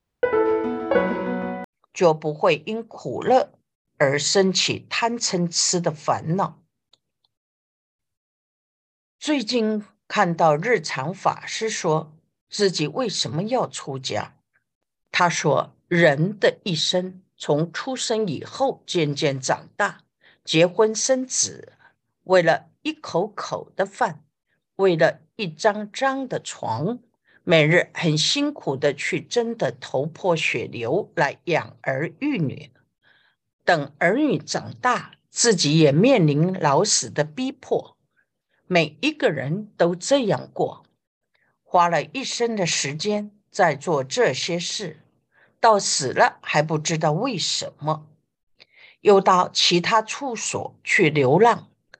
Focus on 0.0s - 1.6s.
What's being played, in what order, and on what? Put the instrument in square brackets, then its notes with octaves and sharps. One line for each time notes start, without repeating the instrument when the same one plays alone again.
[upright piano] B4
[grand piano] E4 [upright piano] A4
[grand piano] E4
B3
E4
[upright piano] C#5
[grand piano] F#3 [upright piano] B4
[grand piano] F#3
B3
B3